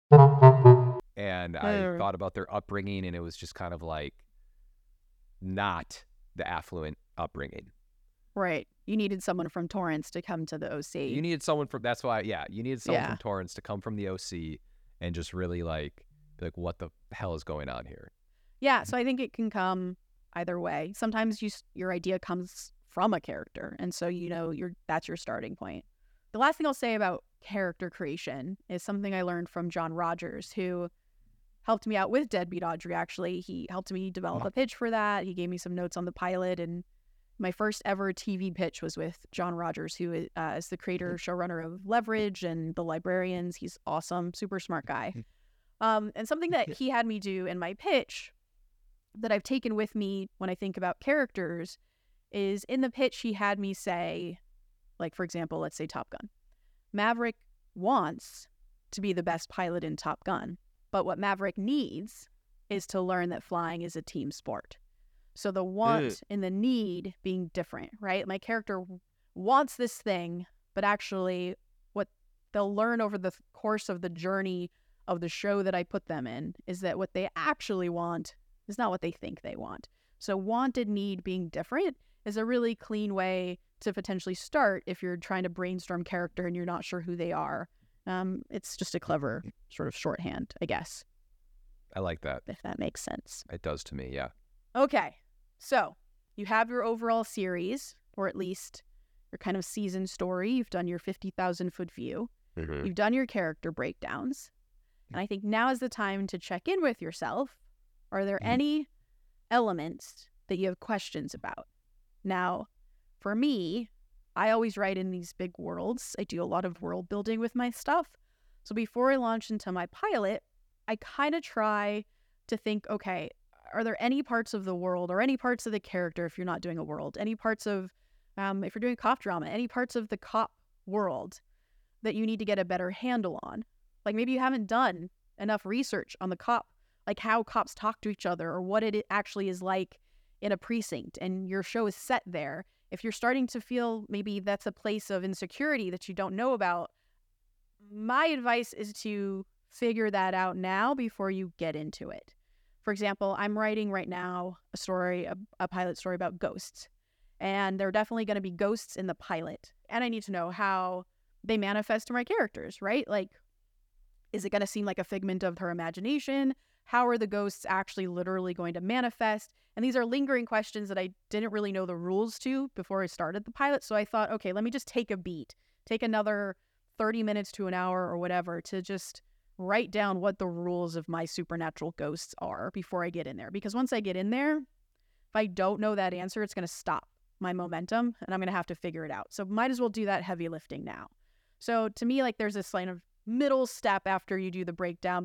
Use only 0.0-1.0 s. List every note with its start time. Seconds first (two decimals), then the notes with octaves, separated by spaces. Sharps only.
0.12 D3
0.17 C#3
0.41 C3
0.64 B2